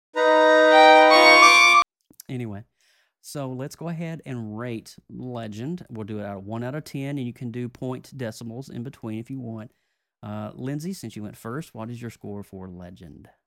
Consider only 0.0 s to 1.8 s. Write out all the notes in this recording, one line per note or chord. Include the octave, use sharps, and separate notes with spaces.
D#4 B4 A#5
G5
F4 C#6
D6